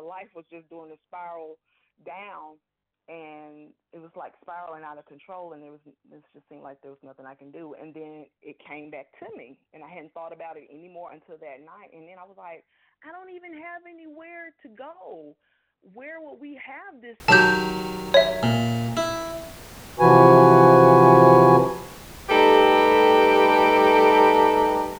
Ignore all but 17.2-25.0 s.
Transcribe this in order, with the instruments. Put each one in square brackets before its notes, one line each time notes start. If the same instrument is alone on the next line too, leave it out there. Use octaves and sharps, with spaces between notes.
[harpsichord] D#3 F#3 G4 [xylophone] A5 G6
[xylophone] C#5 E5
[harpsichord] A#2
E4
[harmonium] C3 E3 F3 F#4 B4 G#5
[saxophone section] G3 A3 D#4 G4 A4 B4